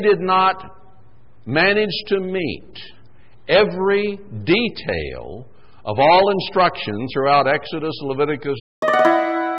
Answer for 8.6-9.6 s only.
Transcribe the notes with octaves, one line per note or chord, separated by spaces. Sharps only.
D#5
D5
F#5
D#5
E4